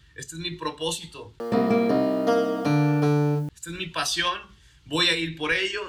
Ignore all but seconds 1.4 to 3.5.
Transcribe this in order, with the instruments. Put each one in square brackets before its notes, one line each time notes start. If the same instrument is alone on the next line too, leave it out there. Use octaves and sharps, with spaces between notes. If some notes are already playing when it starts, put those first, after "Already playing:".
Already playing: [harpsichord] A#2
[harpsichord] C2 [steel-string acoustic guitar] A#3
[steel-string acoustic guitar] A#3
[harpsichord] C2 [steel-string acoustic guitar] D#4
[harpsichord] A#3
[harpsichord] D3 [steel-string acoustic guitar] D4
[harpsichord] D3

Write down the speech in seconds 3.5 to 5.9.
Esta es mi pasión. Voy a ir por ello.